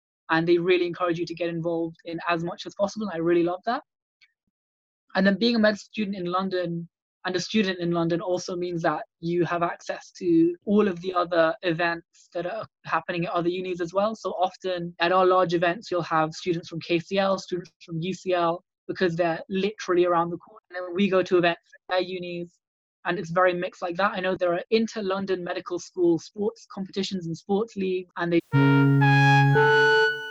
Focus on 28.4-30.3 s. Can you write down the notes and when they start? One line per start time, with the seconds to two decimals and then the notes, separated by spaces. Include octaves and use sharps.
28.53 C#3 A#4
29.02 G#5
29.55 A4 F#6